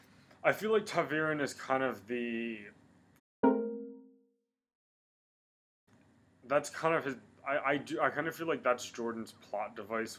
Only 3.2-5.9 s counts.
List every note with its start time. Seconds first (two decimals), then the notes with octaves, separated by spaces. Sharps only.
3.43 G#3 A3 C4 A#4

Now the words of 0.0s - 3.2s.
I feel like ta'veren is kind of the.